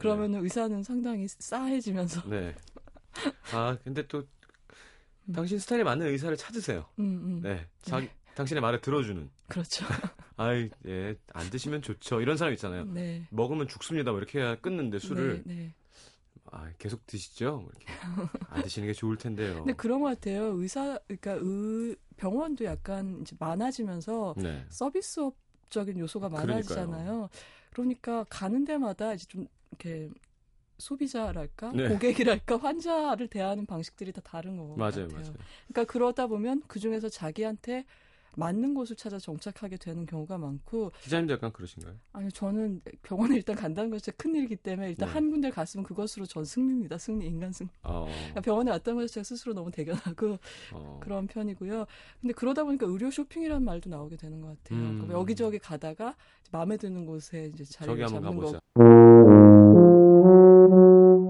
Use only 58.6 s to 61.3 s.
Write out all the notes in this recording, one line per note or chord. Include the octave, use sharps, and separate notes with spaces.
A#2
G#2
F3
F#3
F#3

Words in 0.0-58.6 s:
그러면 은 의사는 상당히 싸해지면서. 네. 아, 근데 또 당신 스타일에 맞는 의사를 찾으세요. 음, 음. 네. 자기 당신의 말을 들어주는. 그렇죠. 아이, 예, 안 드시면 좋죠. 이런 사람 있잖아요. 네. 먹으면 죽습니다. 뭐 이렇게 해야 끊는데 술을 네, 네. 아, 계속 드시죠. 뭐 이렇게 안 드시는 게 좋을 텐데요. 근데 그런 것 같아요. 의사, 그러니까 의, 병원도 약간 이제 많아지면서 네. 서비스업적인 요소가 많아지잖아요. 그러니까 가는 데마다 이제 좀 이렇게 소비자랄까, 네. 고객이랄까, 환자를 대하는 방식들이 다 다른 것 맞아요, 같아요. 맞아요. 그러니까 그러다 보면 그 중에서 자기한테 맞는 곳을 찾아 정착하게 되는 경우가 많고 기자님도 약간 그러신가요? 아니 저는 병원에 일단 간다는 것이 큰 일이기 때문에 일단 네. 한 군데 갔으면 그것으로 전 승리입니다. 승리 인간 승리. 어, 그러니까 병원에 왔다는 것이 제가 스스로 너무 대견하고 어. 그런 편이고요. 근데 그러다 보니까 의료 쇼핑이라는 말도 나오게 되는 것 같아요. 음. 그럼 여기저기 가다가 마음에 드는 곳에 이제 자리를 잡는 가보자.